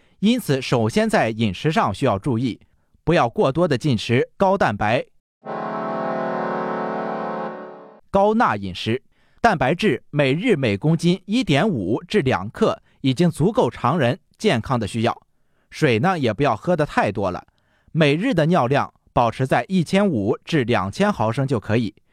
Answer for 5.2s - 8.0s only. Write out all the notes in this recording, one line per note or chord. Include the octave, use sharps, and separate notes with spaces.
D3 E3 F#3 G#3 A3 C4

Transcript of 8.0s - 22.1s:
高钠饮食，蛋白质每日每公斤一点五至两克。已经足够常人健康的需要，水呢也不要喝的太多了，每日的尿量保持在一千五至两千毫升就可以。